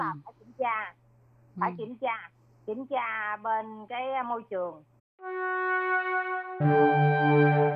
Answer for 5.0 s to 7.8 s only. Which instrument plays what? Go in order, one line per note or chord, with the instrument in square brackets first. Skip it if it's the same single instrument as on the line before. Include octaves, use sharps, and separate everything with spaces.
[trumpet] F#4
[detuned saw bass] D3 [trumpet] G5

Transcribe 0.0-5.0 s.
là phải kiểm tra phải ừ. kiểm tra kiểm tra bên cái môi trường